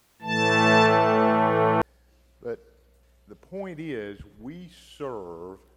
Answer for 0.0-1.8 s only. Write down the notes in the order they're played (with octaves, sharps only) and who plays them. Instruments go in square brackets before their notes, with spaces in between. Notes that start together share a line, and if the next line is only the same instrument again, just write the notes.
[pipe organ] A2 E3 A3 A5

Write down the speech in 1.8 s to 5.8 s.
But the point is, we serve